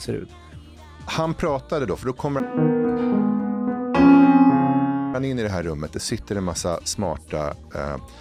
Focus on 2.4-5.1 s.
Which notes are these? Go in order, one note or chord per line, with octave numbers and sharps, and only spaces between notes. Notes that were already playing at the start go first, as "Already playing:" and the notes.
Already playing: B3
D#3
B3
G#3
B3
B3
F3 C#4
C4
C#3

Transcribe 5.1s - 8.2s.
han in i det här rummet, det sitter en massa smarta eh,